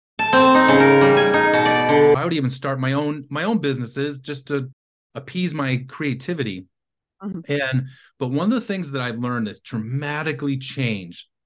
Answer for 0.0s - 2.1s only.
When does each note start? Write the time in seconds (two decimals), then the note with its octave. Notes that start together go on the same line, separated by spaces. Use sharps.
0.19 A5
0.33 C4
0.55 D#4
0.68 C#3
0.80 A#4
1.01 G3
1.17 G#5
1.34 D#4
1.54 B2
1.65 D5
1.89 D3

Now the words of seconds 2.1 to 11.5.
I would even start my own my own businesses just to appease my creativity. Mm-hmm. And but one of the things that I've learned that's dramatically changed